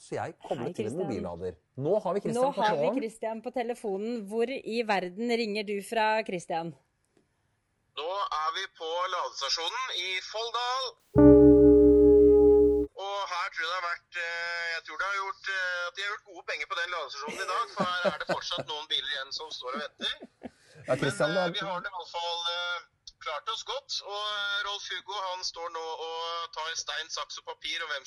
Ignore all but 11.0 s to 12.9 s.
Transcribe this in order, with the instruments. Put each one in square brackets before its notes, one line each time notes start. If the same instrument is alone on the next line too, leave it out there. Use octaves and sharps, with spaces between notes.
[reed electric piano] C2 D4 [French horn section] G#4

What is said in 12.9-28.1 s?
og her tror jeg det har vært eh, Jeg tror det har gjort, eh, at de har gjort gode penger på den ladestasjonen i dag, for her er det fortsatt noen biler igjen som står og venter. Men eh, vi har- det i hvert fall klart oss godt. Og eh, Rolf Hugo han står nå og tar stein, saks og papir om hvem